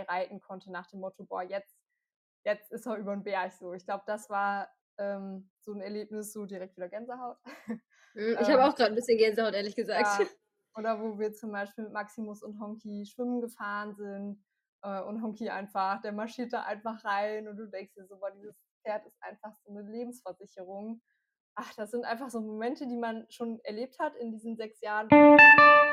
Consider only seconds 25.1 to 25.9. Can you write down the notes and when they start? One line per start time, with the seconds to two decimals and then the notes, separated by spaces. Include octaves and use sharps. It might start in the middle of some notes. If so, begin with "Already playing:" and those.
25.12 D4
25.39 A5
25.58 D5